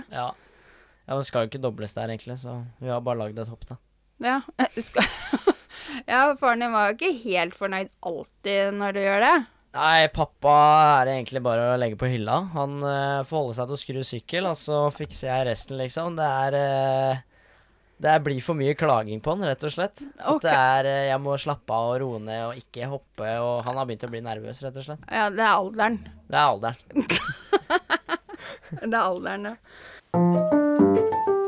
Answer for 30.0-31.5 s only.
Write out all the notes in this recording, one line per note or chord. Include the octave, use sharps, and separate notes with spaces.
F3
D#5
D4
G2
A4
A5
G4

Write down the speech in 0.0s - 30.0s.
Ja. Ja, det skal jo ikke dobles der, egentlig, så vi har bare lagd et hopp, da. Ja. eh, ja, faren din var jo ikke helt fornøyd alltid når du gjør det. Nei, pappa er det egentlig bare å legge på hylla. Han uh, får holde seg til å skru sykkel, og så fikser jeg resten, liksom. Det er eh, Det blir for mye klaging på han, rett og slett. At det er Jeg må slappe av og roe ned og ikke hoppe, og han har begynt å bli nervøs, rett og slett. Ja, det er alderen. Det er alderen. Det er alderen, ja.